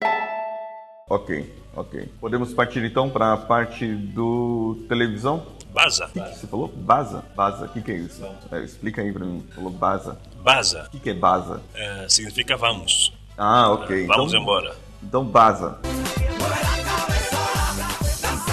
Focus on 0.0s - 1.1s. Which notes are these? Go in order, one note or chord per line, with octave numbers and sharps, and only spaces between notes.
E5 A5